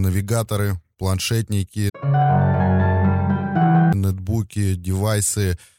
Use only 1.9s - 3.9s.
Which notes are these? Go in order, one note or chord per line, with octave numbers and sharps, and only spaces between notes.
C#5
C#3 D5
F#5
G5
F#2
A5
F#2
G#5
G3 A5
G3
G3 G5
E3 F#5
G5